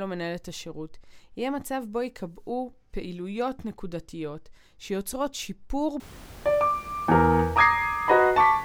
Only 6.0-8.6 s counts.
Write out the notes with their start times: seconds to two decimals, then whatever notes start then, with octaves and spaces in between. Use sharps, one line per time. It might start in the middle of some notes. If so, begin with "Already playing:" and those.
6.46 D5
6.61 D6
7.08 E2 A#4
7.56 A#5 D6 D#6 G#6 A#6 C7
8.08 F#4 B4 D#5 A#5 B5
8.36 A5 C#6 D6 B6